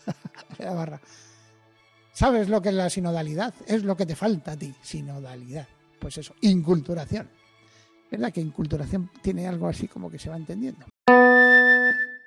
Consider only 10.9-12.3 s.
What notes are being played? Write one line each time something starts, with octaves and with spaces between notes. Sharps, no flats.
B3 A6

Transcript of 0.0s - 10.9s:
a la barra, ¿sabes lo que es la sinodalidad? Es lo que te falta a ti, sinodalidad. Pues eso, inculturación. ¿Verdad que inculturación tiene algo así como que se va entendiendo?